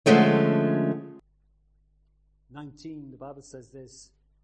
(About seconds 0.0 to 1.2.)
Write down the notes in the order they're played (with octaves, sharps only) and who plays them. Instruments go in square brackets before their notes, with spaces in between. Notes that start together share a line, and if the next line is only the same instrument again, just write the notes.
[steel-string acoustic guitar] D3 F3 G#3 A3 C#4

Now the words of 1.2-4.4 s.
19, the Bible says this,